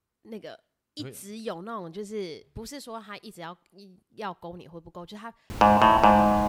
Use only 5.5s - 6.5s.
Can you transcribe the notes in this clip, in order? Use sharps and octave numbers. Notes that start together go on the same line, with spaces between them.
G#2
A2
G#2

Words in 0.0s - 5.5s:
那个一直有那种，就是不是说他一直要要勾你会不勾，就是它